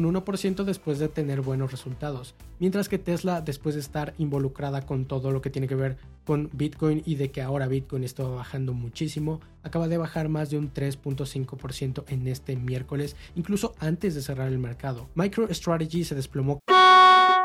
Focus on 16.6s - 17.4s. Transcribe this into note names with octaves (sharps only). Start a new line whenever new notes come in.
F#4